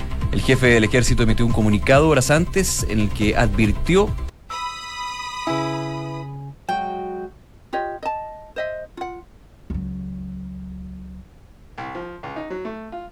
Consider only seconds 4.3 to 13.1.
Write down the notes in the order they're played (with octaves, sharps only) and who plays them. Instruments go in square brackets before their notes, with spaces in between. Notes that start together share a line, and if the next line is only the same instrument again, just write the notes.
[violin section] B5 D#6 [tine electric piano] E6
[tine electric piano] C#3 G#5 [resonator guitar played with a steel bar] E4 B4
[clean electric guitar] F#3 G#3 F#4 [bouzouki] G5
[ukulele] F4 G4 C#5 D#5
D#5 A5
C5 D#5 E5
F4 F#5
[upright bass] C#2 F#3
[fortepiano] C2
F3
C#2
D#4
F#3
A3
F4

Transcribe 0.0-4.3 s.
El jefe del ejército emitió un comunicado horas antes en el que advirtió